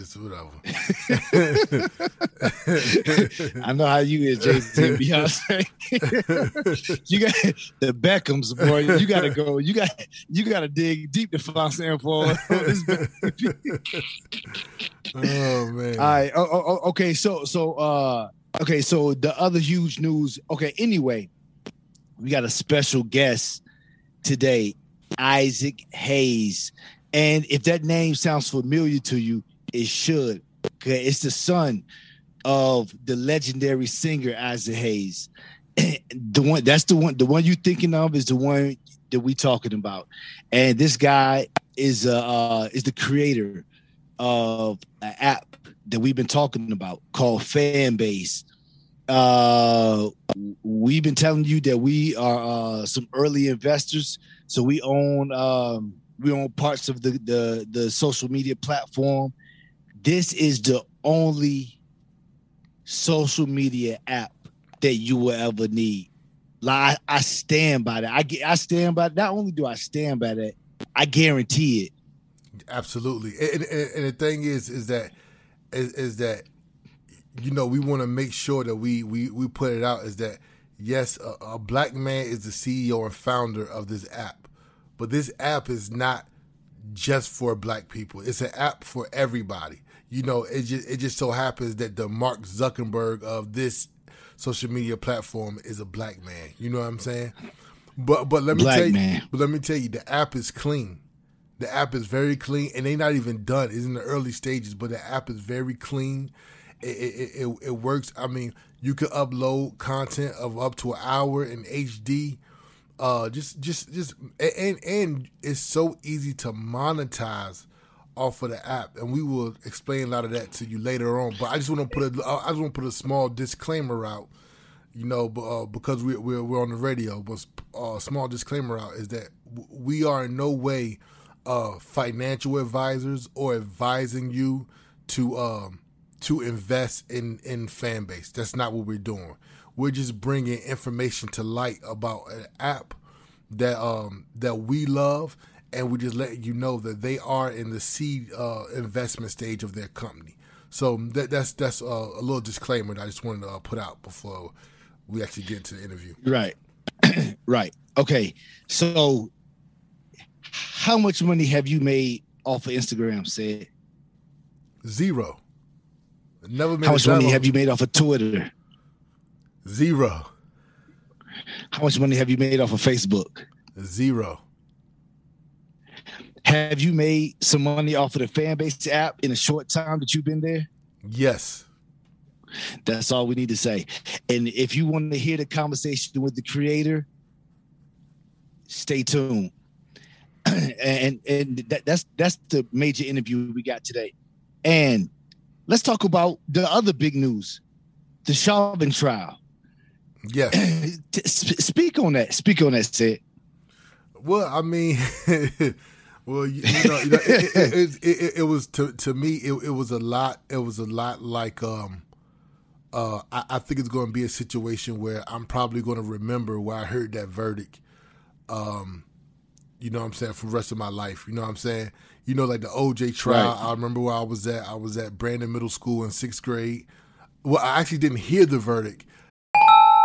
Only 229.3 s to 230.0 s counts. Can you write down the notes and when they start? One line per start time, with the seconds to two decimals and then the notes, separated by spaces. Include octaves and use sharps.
229.55 G#5
229.61 A5
229.68 E6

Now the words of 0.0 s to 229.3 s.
just whatever. I know how you is, Z, Beyonce. you got the Beckhams, boy. You got to go. You got you got to dig deep to find some info this baby. oh man. All right. Oh, oh, oh, okay. So so uh okay. So the other huge news. Okay. Anyway, we got a special guest today, Isaac Hayes. And if that name sounds familiar to you, it should. Okay, it's the son of the legendary singer Isaac Hayes. the one that's the one the one you thinking of is the one that we talking about. And this guy is uh, uh is the creator of an app that we've been talking about called Fanbase. Uh, we've been telling you that we are uh, some early investors, so we own um, we own parts of the, the the social media platform. This is the only social media app that you will ever need. Like I, I stand by that. I I stand by. Not only do I stand by that, I guarantee it. Absolutely, and, and, and the thing is, is that is, is that you know, we want to make sure that we we we put it out is that yes, a, a, black man is the CEO and founder of this app, but this app is not just for black people. It's an app for everybody. You know, it just it just so happens that the Mark Zuckerberg of this social media platform is a black man. You know what I'm saying? But but let me black tell you, man. but let me tell you, the app is clean. The app is very clean, and they're not even done. It's in the early stages, but the app is very clean it, it, it, works. I mean, you can upload content of up to an hour in HD. Uh, just, just, just, and and it's so easy to monetize off of the app, and we will explain a lot of that to you later on. But I just want to put a, I just want to put a small disclaimer out, you know, uh, because we, we're we're on the radio. But a uh, small disclaimer out is that we are in no way uh, financial advisors or advising you to um, to invest in in Fanbase. That's not what we're doing. We're just bringing information to light about an app that um that we love, and we just letting you know that they are in the seed uh, investment stage of their company. So that, that's that's uh, a little disclaimer that I just wanted to uh, put out before we actually get to the interview. Right, right. Okay, so how much money have you made off of Instagram? Said zero. Never made. How much money have you made off of Twitter? Zero. How much money have you made off of Facebook? Zero. Have you made some money off of the Fanbase app in a short time that you've been there? Yes. That's all we need to say. And if you want to hear the conversation with the creator, stay tuned. and and that, that's that's the major interview we got today. And let's talk about the other big news, the Chauvin trial. Yes. Speak on that. Speak on that, Sid. Well, I mean, well, you, you, know, you know it, it, it, it, was to to me, it, was a lot. It was a lot like, um, uh, I, I think it's going to be a situation where I'm probably going to remember where I heard that verdict. Um, you know what I'm saying, for the rest of my life. You know what I'm saying? You know, like the OJ trial, right. I remember where I was at. I was at Brandon Middle School in sixth grade. Well, I actually didn't hear the verdict.